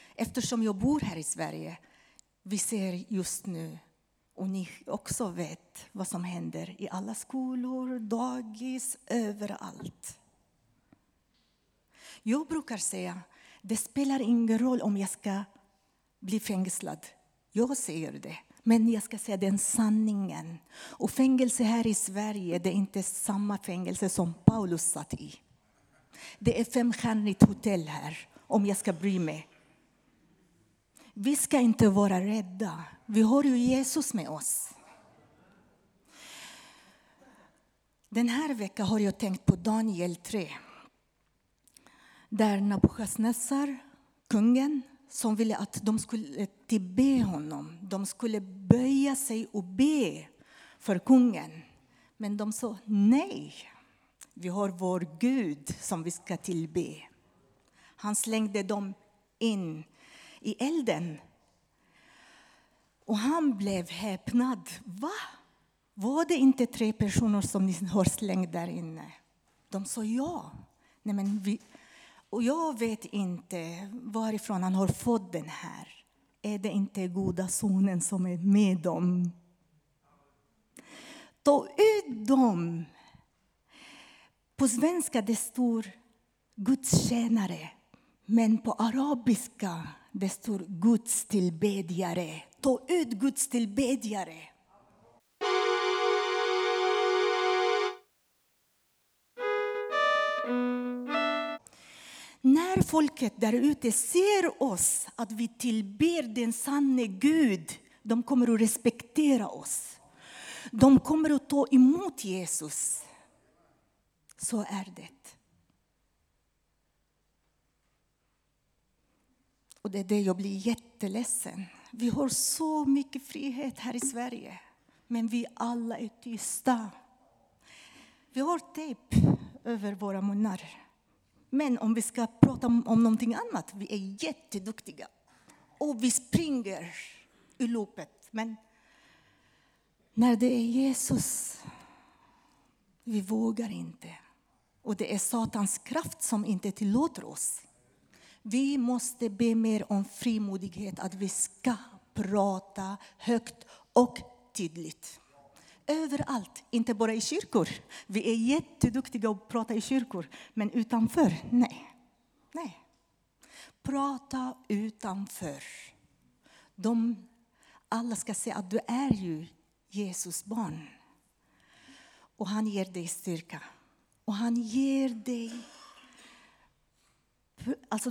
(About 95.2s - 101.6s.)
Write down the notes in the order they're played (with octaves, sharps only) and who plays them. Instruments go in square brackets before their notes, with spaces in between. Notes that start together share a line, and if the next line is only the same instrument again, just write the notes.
[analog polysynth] F#4 G#4 A#4 F#5 C6 D6
[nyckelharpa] G#4 B4
D5 D#5
B3
D4 E5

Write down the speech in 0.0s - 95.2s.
eftersom jag bor här i Sverige, vi ser just nu, och ni också vet vad som händer i alla skolor, dagis, överallt. Jag brukar säga, det spelar ingen roll om jag ska bli fängslad. Jag säger det. Men jag ska säga den sanningen. Och fängelse här i Sverige, det är inte samma fängelse som Paulus satt i. Det är femstjärnigt hotell här, om jag ska bry mig. Vi ska inte vara rädda. Vi har ju Jesus med oss. Den här veckan har jag tänkt på Daniel 3. Där Nabukadnessar, kungen, som ville att de skulle tillbe honom. De skulle böja sig och be för kungen. Men de sa nej. Vi har vår Gud som vi ska tillbe. Han slängde dem in i elden. Och han blev häpnad. Va? Var det inte tre personer som ni har slängt där inne? De sa ja. Nej, men vi, och jag vet inte varifrån han har fått den här. Är det inte goda sonen som är med dem? Ta ut dem! På svenska det står Guds tjänare, men på arabiska det står gudstillbedjare. Ta ut Gudstillbedjare!